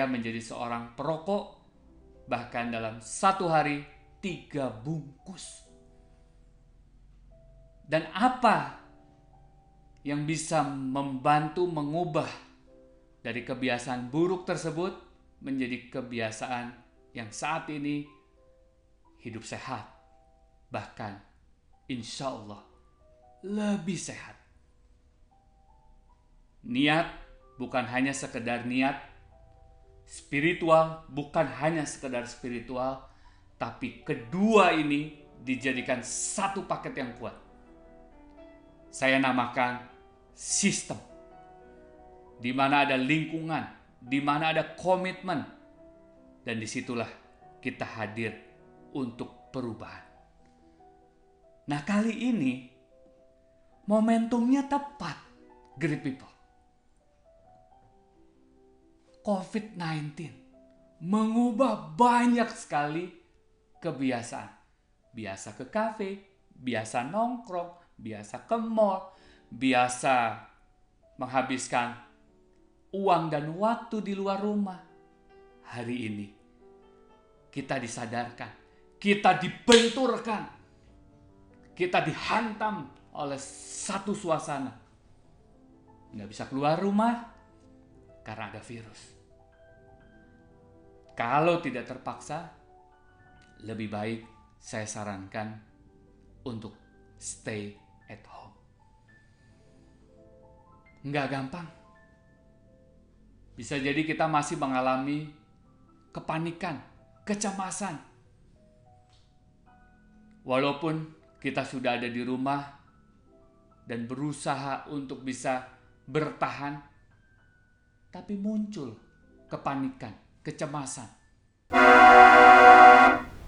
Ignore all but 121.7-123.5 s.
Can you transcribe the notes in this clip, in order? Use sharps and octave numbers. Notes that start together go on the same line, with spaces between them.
B3 C4 D#4 F#4 B4 F5